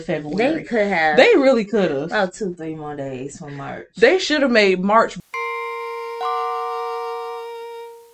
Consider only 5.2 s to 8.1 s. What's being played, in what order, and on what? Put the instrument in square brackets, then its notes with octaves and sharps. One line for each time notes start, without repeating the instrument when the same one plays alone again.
[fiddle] A#4 [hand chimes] C6 C7 D7
[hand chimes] F#5 C6 D6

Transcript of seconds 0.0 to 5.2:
February. They could have They really could have. about two, three more days from March. They should have made March